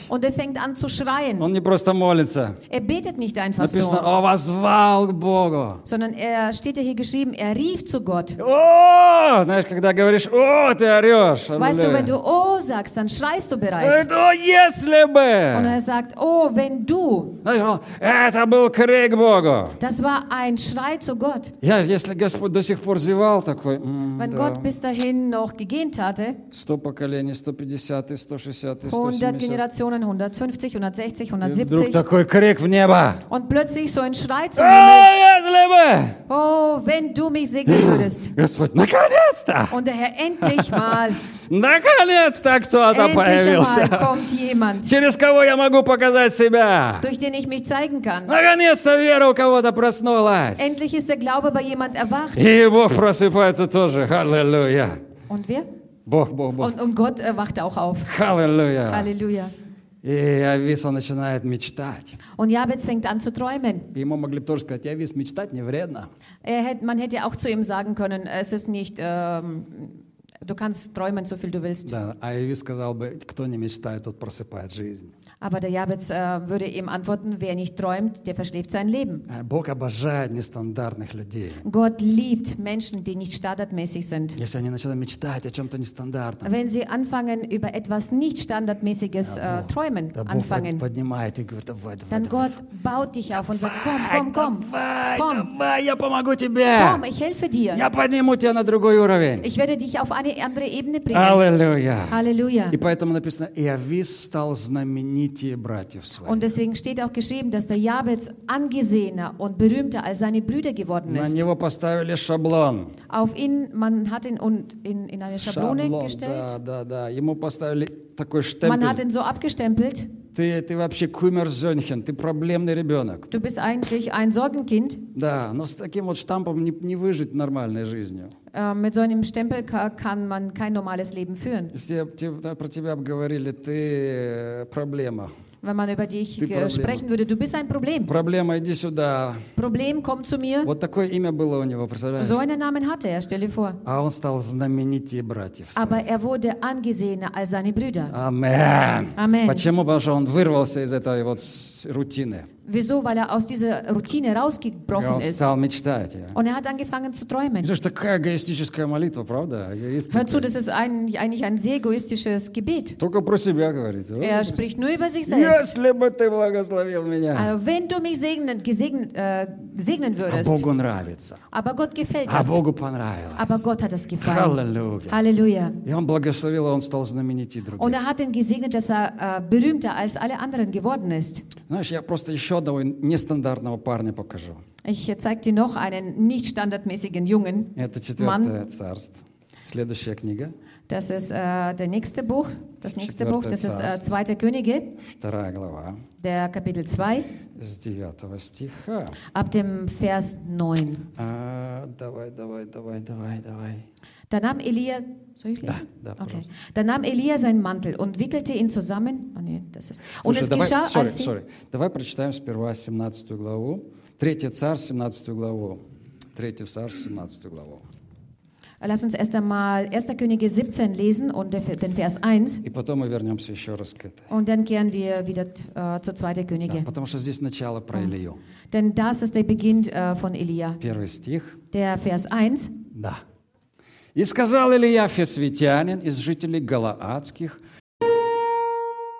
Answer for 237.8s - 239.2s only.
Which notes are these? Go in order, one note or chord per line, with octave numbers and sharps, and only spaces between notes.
A#4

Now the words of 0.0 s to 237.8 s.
Und er fängt an zu schreien. Он не просто молится. Er betet nicht einfach Написано, so, он возвал к Богу. sondern er steht ja hier geschrieben, er rief zu Gott. О, знаешь, когда говоришь, о, ты орешь. Weißt du, wenn Аллилуйя. du Oh sagst, dann schreist du bereits. Говорит, О, если Und бы. er sagt, oh, wenn du. Знаешь, он, это был крик Богу. Das war ein Schrei zu Gott. Я, если Господь до сих пор зевал такой, м, Wenn да, Gott bis dahin noch gegähnt hatte, 100 поколений, 150, 160, 100 170. Generationen, 150, 160, И вдруг 170 такой крик в небо. und plötzlich so ein Schrei О, zum Himmel. если бы. Oh, wenn du mich segnen würdest. Господь, наконец-то, Und der Herr, endlich mal, наконец-то кто-то endlich einmal появился. kommt jemand, Через кого я могу показать себя. durch den ich mich zeigen kann. Наконец-то вера у кого-то проснулась. Endlich ist der Glaube bei jemand erwacht. И Бог просыпается тоже. Аллилуйя. Und wer? Бог, Бог, Бог. Und, und Gott erwachte auch auf. Аллилуйя. Halleluja. И Авис, он начинает мечтать. Und Jabez fängt an zu träumen. И Ему могли бы тоже сказать, Авис, мечтать не вредно. Er hätte, man hätte auch zu ihm sagen können, es ist nicht, ähm, du kannst träumen, so viel du willst. Да, а Авис сказал бы, кто не мечтает, тот просыпает жизнь. Aber der Jabez äh, würde ihm antworten, wer nicht träumt, der verschläft sein Leben. А Бог обожает нестандартных людей. Gott liebt Menschen, die nicht standardmäßig sind. Если они начинают мечтать о чем-то нестандартном, Wenn sie anfangen, über etwas nicht standardmäßiges äh, Träumen да Бог под- anfangen, поднимает и говорит, давай, давай, dann давай. Gott baut dich auf und sagt, komm, Давай, komm, komm, давай, komm, давай, я помогу тебе. komm, ich helfe dir. Я подниму тебя на другой уровень. Ich werde dich auf eine andere Ebene bringen. Аллилуйя. Halleluja. И поэтому написано, и Авис стал знаменитее братьев своих. Und deswegen steht auch geschrieben, dass der Jabez angesehener und berühmter als seine Brüder geworden На ist. него поставили шаблон. Auf ihn, man hat ihn und in, in eine Schablone Шаблон, gestellt. да, да, да. Ему поставили такой Man hat штемпель. ihn so abgestempelt. Ты, ты вообще кумерзёнхен, ты проблемный ребенок. Du bist eigentlich ein Sorgenkind. Да, но с таким вот штампом не, не выжить нормальной жизнью. Äh, mit so einem Stempel ka kann man kein normales Leben führen. Те- да, про тебя говорили, ты э, проблема. Wenn man über dich Die äh, Probleme. sprechen würde, du bist ein Problem. Проблема, иди сюда. Problem, komm zu mir. Вот такое имя было у него, представляешь? So einen Namen hatte er, stell dir vor. А он стал знаменитее братьев. своих. Aber er wurde angesehener als seine Brüder. Амен. Амен. Почему? Потому что он вырвался из этой вот с- рутины. Wieso? Weil er aus dieser Routine И rausgebrochen он ist. стал мечтать. ja. Und er hat angefangen zu träumen. Это же такая эгоистическая молитва, правда? Эгоист Hör zu, такой. das ist ein, eigentlich ein sehr egoistisches Gebet. Только про себя говорит. О, Er spricht nur über sich selbst. Если бы ты благословил меня. Also, wenn du mich segnen, gesegnen, äh, segnen А würdest. Богу нравится. Aber Gott gefällt А das. Богу понравилось. Aber Gott hat es gefallen. Аллилуйя. Halleluja. И он благословил, и он стал знаменитее других. Und er hat ihn gesegnet, dass er äh, berühmter als alle anderen geworden ist. Знаешь, я просто еще одного нестандартного парня покажу. Ich zeige dir noch einen nicht standardmäßigen Jungen. Это четвертое царство. Следующая книга, Das ist äh, der nächste Buch. Das nächste Четвертое Buch, das ist äh, царство. Zweite Könige, вторая глава, der Kapitel 2, с 9 стиха. ab dem Vers 9. А, давай, давай, давай, давай, давай. Da nahm Elia, soll ich lesen? Да, да, Okay. пожалуйста. Da nahm Elia seinen Mantel und wickelte ihn zusammen. Oh, nee, das ist. Und Слушай, es давай, geschah, sorry, als sie. sorry. давай прочитаем сперва 17 главу. Третий царь, 17 главу. Третий царь, 17 главу. Lass uns erst einmal 1. Könige 17 lesen und der- den Vers 1. И потом мы вернемся еще раз к этой. Und dann kehren wir wieder äh, zu 2. Да, Könige. потому что здесь начало про Илью. Denn das ist der Beginn äh, von Elia. Первый стих. Der Vers 1. Да. «И сказал Илья Фесвитянин из жителей Галаадских